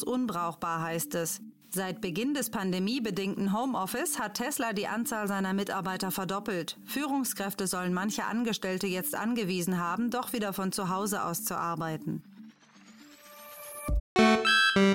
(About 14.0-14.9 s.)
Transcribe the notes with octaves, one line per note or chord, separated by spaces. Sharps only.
A3 F#4
E6 G6 G#6
G3